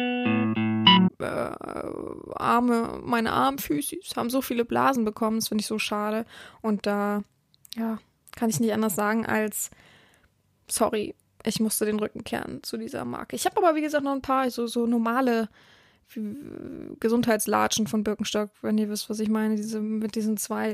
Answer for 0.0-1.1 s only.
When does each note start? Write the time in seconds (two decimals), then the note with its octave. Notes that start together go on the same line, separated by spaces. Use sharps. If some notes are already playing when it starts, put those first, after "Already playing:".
Already playing: B3
0.25 A2
0.56 A2
0.87 F#3 B5